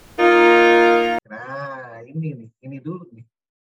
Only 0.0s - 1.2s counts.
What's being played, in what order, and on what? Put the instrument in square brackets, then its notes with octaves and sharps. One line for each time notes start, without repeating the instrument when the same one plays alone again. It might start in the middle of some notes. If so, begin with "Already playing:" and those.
[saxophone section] A#3 D#4 F4 A#4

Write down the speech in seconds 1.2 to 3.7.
Nah, ini nih, ini dulu nih.